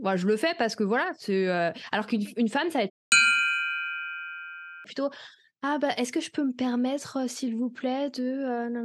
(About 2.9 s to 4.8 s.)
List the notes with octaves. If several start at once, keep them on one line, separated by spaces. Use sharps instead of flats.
F6 G6 D7 D#7 F#7